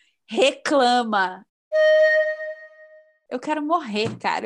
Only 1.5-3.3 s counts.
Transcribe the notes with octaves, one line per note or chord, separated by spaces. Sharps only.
D#5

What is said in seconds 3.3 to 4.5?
Eu quero morrer, cara.